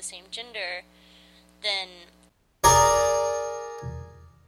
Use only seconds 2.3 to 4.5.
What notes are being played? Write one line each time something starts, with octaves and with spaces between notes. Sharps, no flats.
G#4 A#4 D5